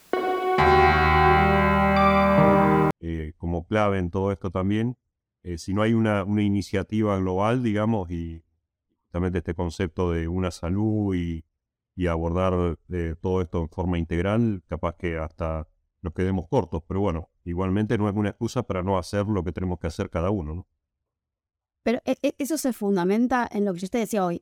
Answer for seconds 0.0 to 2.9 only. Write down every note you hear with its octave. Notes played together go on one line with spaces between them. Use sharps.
F#4
D#2
G3
D6
D#3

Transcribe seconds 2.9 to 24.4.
como clave en todo esto también. si no hay una, una iniciativa global, digamos, y justamente este concepto de una salud y, abordar eh, todo esto en forma integral, capaz que hasta nos quedemos cortos, pero bueno, igualmente no es una excusa para no hacer lo que tenemos que hacer cada uno, ¿no? Pero e, e, eso se fundamenta en lo que yo te decía hoy.